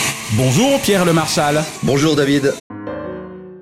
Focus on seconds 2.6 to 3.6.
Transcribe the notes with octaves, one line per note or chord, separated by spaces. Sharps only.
G#2
D#2 C5 D5
F#3